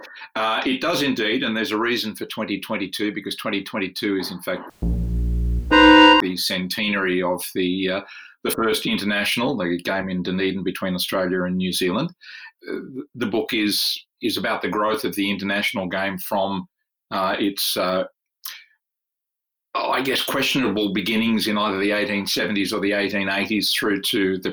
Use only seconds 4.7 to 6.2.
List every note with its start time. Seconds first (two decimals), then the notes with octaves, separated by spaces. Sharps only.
4.82 A#1
5.71 D#4 B4 C5 A#5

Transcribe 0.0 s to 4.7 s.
Uh, it does indeed, and there's a reason for 2022 because 2022 is in fact